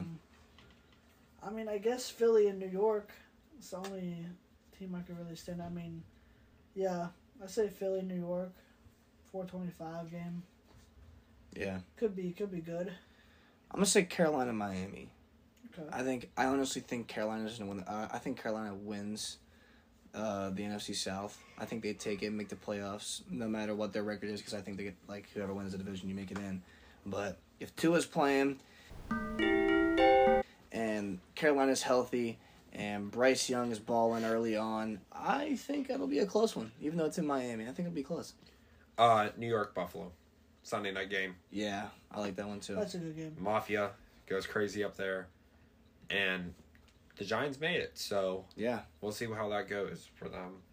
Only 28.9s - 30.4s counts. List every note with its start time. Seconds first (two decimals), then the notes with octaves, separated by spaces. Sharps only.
29.11 A3
29.39 E4 G4
29.68 E4
29.98 G4 C5 G5
30.27 A3